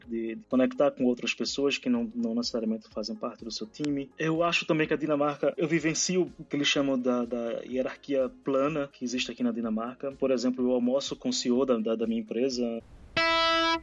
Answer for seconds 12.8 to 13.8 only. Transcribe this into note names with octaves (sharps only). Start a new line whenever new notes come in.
E4